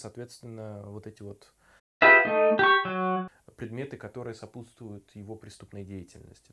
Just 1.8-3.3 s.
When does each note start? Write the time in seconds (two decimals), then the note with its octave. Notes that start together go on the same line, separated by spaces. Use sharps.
2.02 F4 G4 G#4 B4 E5
2.25 A3 D#4
2.59 G4 C#6
2.85 F#3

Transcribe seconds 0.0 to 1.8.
соответственно, вот эти вот